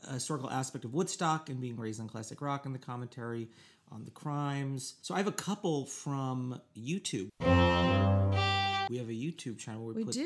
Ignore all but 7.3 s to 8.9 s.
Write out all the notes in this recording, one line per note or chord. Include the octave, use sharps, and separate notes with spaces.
F2 C4
G2
G4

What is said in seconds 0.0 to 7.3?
historical aspect of Woodstock and being raised on classic rock and the commentary on the crimes. So I have a couple from YouTube.